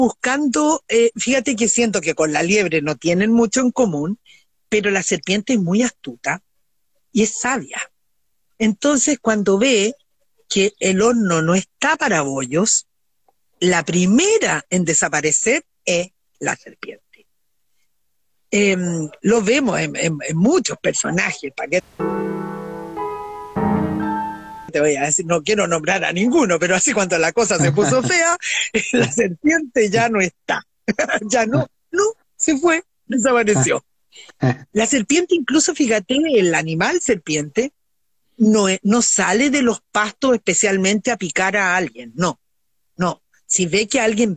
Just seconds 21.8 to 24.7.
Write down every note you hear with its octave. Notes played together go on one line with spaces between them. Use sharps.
E3 G3 F#4 A4 E6
G#4 B5
G1 F2 G#3 A4 G5 A#5
D#4
A5 E6 G6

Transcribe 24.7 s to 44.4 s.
te voy a decir? No quiero nombrar a ninguno, pero así cuando la cosa se puso fea, la serpiente ya no está, ya no, no, se fue, desapareció. La serpiente, incluso fíjate, el animal serpiente no, no sale de los pastos especialmente a picar a alguien, no, no. Si ve que alguien